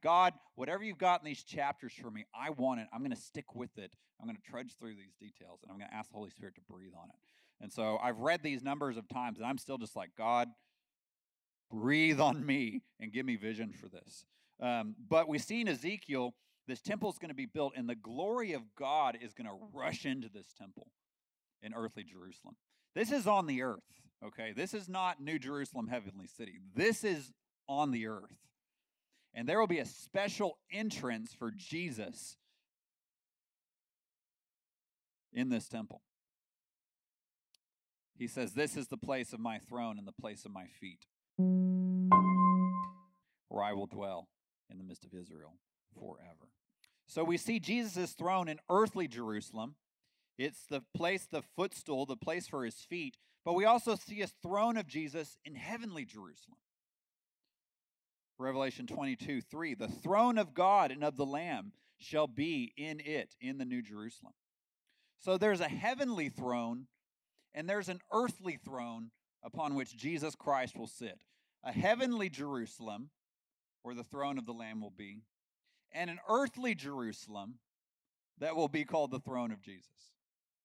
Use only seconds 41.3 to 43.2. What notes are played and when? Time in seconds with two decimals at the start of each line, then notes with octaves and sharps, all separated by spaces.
41.38 F#3
42.12 C6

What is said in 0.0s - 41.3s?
God, whatever you've got in these chapters for me, I want it. I'm going to stick with it. I'm going to trudge through these details and I'm going to ask the Holy Spirit to breathe on it. And so I've read these numbers of times and I'm still just like, God, breathe on me and give me vision for this. Um, but we see in Ezekiel, this temple is going to be built and the glory of God is going to rush into this temple in earthly Jerusalem. This is on the earth, okay? This is not New Jerusalem, heavenly city. This is on the earth. And there will be a special entrance for Jesus in this temple. He says, This is the place of my throne and the place of my feet,